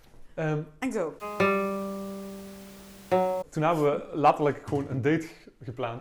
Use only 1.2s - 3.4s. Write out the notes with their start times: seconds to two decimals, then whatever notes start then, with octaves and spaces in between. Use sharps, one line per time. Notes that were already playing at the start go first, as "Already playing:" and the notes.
Already playing: G#3
1.40 G3
3.11 F#3